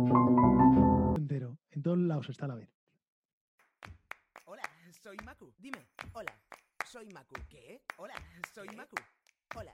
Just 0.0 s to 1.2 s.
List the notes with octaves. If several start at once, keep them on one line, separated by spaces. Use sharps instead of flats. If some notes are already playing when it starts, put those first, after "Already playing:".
Already playing: B2
B2 C6
B2
B5
C2
C3 A5
E1
A5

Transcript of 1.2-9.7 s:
entero. En todos lados está la vez. Hola, soy Maku. Dime, hola, soy Maku. ¿Qué? Hola, soy Maku. Hola,